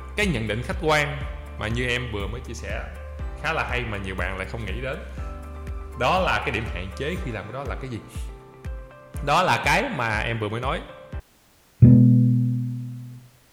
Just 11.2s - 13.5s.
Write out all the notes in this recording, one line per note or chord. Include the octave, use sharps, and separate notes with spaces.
B2 G#3 B3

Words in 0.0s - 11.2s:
cái nhận định khách quan mà như em vừa mới chia sẻ khá là hay mà nhiều bạn lại không nghĩ đến. Đó là cái điểm hạn chế khi làm cái đó là cái gì? Đó là cái mà em vừa mới nói